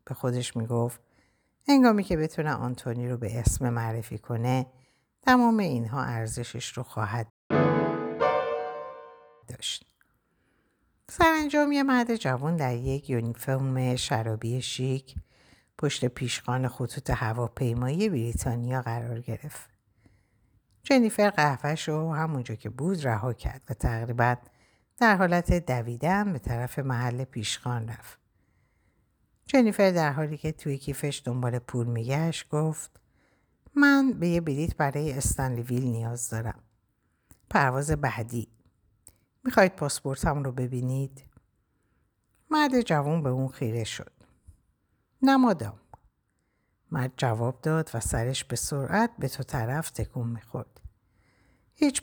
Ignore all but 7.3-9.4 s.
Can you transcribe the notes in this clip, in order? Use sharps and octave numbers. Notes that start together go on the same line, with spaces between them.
D3 E3 A3 B3 G#4
A#4 C5 D5 F#5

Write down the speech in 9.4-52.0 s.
داشت. سرانجام یه مرد جوان در یک یونیفرم شرابی شیک پشت پیشخان خطوط هواپیمایی بریتانیا قرار گرفت. جنیفر قهوهش رو همونجا که بود رها کرد و تقریبا در حالت دویدن به طرف محل پیشخان رفت. جنیفر در حالی که توی کیفش دنبال پول میگشت گفت من به یه بلیت برای استنلیویل نیاز دارم. پرواز بعدی. می‌خواید پاسپورتم رو ببینید؟ مرد جوان به اون خیره شد. نمادام. مرد جواب داد و سرش به سرعت به تو طرف تکون می‌خورد. هیچ